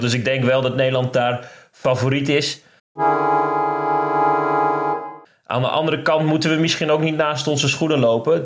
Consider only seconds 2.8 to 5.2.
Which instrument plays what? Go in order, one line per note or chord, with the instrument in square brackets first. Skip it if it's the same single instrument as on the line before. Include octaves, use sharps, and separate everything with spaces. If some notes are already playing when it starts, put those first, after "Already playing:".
[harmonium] D3 D#3 C#4 E4 G#4